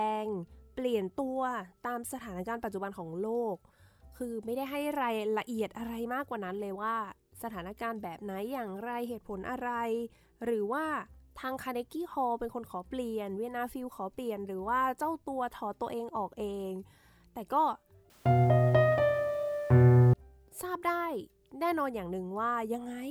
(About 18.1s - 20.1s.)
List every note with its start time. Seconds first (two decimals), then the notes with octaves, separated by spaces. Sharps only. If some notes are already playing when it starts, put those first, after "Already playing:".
18.25 B2 F5
18.50 D#5
18.75 D#5
18.98 D5
19.70 B2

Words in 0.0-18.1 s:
งเปลี่ยนตัวตามสถานการณ์ปัจจุบันของโลกคือไม่ได้ให้รายละเอียดอะไรมากกว่านั้นเลยว่าสถานการณ์แบบไหนอย่างไรเหตุผลอะไรหรือว่าทางคาร์เนกี้ฮอลเป็นคนขอเปลี่ยน เวียนนาฟิลขอเปลี่ยน หรือว่าเจ้าตัวถอดตัวเองออกเองแต่ก็